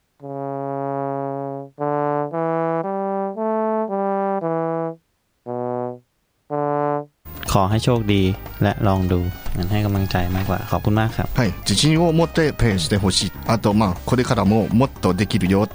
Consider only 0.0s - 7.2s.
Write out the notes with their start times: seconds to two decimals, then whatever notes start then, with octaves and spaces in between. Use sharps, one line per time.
0.22 C#3
1.80 D3
2.32 E3
2.84 G3
3.37 A3
3.90 G3
4.42 E3
5.47 B2
6.51 D3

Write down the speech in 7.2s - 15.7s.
ขอให้โชคดีและลองดูมันให้กำลังใจมากกว่าขอบคุณมากครับはい自信を持ってプレしてほしい。あとまあこれからももっとできるよ。